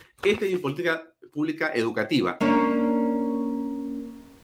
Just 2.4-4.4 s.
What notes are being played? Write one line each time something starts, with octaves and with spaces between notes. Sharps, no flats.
A#3 C#4 D4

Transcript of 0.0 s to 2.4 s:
esta es mi política pública educativa.